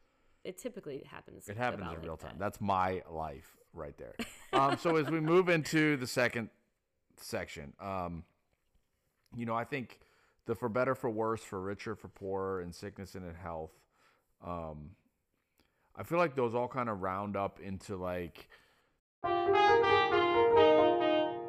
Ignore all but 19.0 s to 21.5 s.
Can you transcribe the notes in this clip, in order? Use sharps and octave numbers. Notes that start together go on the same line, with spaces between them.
F4 G4
G4
G#4
A#4
G4 A#4
G#4
F4 G#4
A#4
A#4
D#4 G#4
F4
D#4